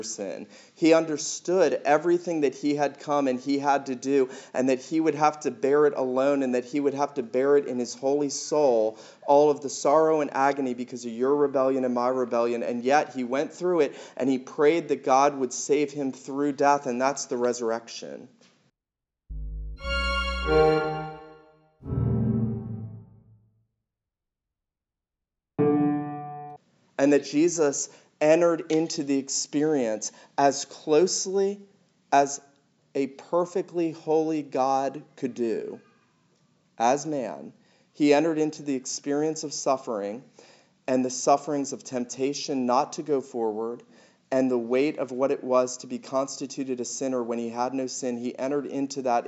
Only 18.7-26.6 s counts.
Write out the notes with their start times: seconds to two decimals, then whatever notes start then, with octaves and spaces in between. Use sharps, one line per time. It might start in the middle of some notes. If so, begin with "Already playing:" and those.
19.30 G#1
19.83 B1 C#5 C#6 F6
20.46 D#3 G4 A4 F6
21.84 F1 A#1 D#2 C#3 G3 A3
22.37 A2
25.59 D3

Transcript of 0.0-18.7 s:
sin. He understood everything that he had come and he had to do, and that he would have to bear it alone, and that he would have to bear it in his holy soul, all of the sorrow and agony because of your rebellion and my rebellion. And yet he went through it and he prayed that God would save him through death, and that's the resurrection.